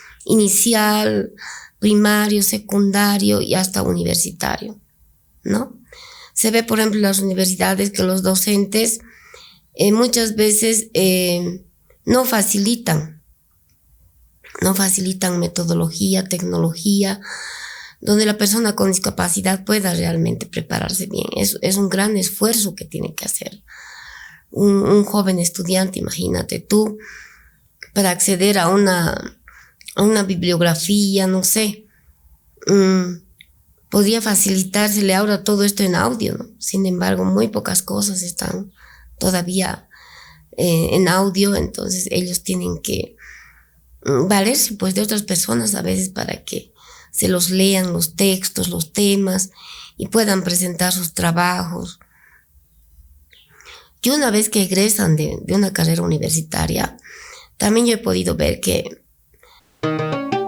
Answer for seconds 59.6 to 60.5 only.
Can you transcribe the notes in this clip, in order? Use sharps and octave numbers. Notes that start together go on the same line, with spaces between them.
D#3
D#3
C#4
G4